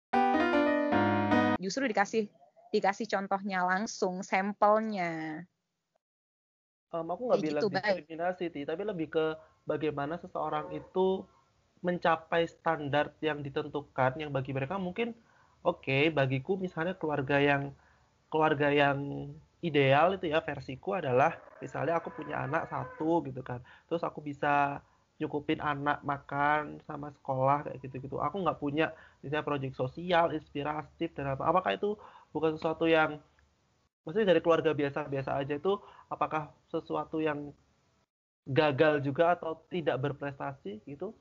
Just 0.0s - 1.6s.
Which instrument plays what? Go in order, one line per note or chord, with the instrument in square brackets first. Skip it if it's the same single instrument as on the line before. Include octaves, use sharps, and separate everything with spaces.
[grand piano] B3 G4
D#4
F4
D4
D#5
G#2 F4
B3 D#4